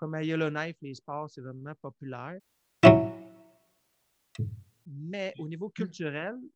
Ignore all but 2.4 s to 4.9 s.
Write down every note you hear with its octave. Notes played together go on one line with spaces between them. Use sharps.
F#3 C#4 E4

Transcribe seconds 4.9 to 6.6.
Mais au niveau culturel,